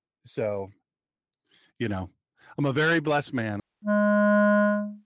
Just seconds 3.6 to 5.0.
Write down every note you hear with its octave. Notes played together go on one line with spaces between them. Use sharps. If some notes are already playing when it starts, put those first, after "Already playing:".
G#3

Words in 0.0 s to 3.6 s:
so you know, I'm a very blessed man.